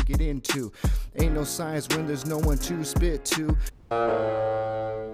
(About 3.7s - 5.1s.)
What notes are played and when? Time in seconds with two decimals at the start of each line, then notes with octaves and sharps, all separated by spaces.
3.91 A#2
4.08 A2